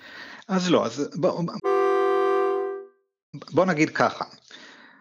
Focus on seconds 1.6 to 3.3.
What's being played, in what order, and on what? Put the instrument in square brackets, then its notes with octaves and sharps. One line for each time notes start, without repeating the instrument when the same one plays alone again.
[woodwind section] B3 F4 G4